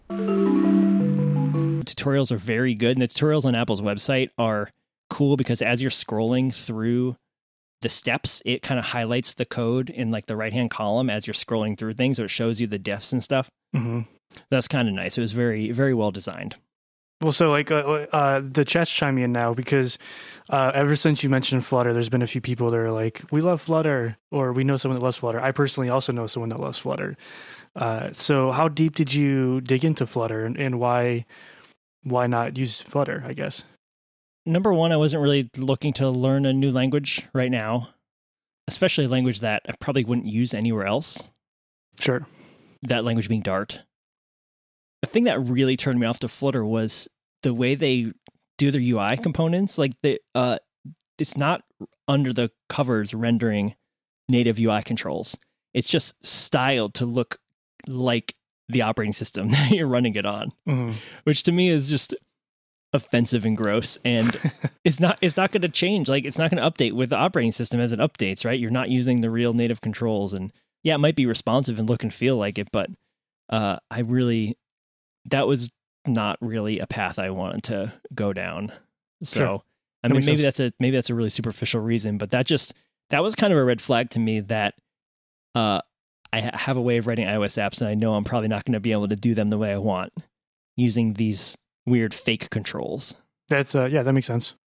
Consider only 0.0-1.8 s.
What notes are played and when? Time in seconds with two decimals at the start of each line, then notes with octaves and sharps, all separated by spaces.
0.10 G3 F4
0.19 A4
0.28 G3 G4
0.37 E4
0.46 C4 D4
0.55 E4
0.63 G3 D4
0.73 E4
0.83 G3
1.00 D3
1.18 D3
1.36 C4
1.54 D3 E4